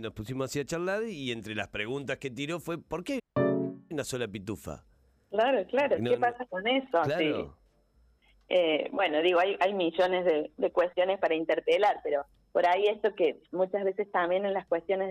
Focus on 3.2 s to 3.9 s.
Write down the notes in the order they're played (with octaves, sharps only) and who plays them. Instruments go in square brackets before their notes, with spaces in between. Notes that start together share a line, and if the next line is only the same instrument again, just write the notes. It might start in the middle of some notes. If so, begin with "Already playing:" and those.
[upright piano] C#3 F#3 A3 D5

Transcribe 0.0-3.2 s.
nos pusimos así a charlar y entre las preguntas que tiró fue ¿por qué hay